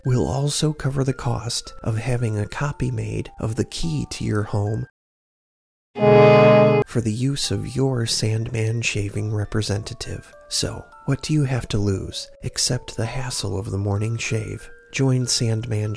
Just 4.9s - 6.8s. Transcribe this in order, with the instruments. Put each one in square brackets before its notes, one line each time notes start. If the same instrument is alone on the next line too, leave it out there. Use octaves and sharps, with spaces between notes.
[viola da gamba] B2 D3 G#4 [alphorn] G#3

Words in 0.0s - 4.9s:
we'll also cover the cost of having a copy made of the key to your home